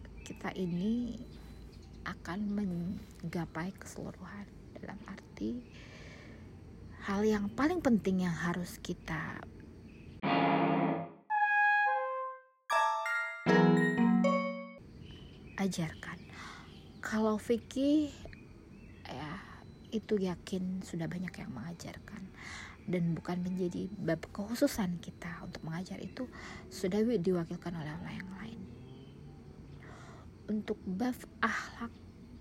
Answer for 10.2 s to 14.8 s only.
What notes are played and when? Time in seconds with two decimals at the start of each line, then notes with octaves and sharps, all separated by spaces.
10.23 G2 E3 F3 C#4 G#4 F5
11.32 G#5
11.87 C5
12.70 E5 A5 A#5 D6 G#6
13.06 F6 A#6 C7
13.46 E3 F#3 B3 E4 G#4 A#4
13.77 A#6
13.97 F#3 A#3
14.24 C#5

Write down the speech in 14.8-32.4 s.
ajarkan. Kalau Vicky ya itu yakin sudah banyak yang mengajarkan dan bukan menjadi bab kekhususan kita untuk mengajar itu sudah diwakilkan oleh orang yang lain. Untuk bab akhlak